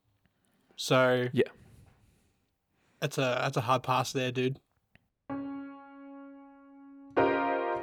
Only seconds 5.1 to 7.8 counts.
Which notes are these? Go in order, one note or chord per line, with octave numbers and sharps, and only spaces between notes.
C#4
C#4 F4 G4 A#4 C5 D#5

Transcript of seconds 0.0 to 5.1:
So Yeah. that's a that's a hard pass there, dude.